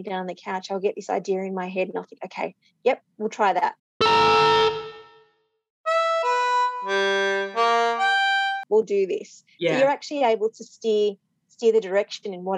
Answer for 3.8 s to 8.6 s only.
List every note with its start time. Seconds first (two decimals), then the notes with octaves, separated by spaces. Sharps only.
4.01 A4 A#5
5.87 E5
6.23 B4
6.85 G3
7.56 A#3
7.99 G5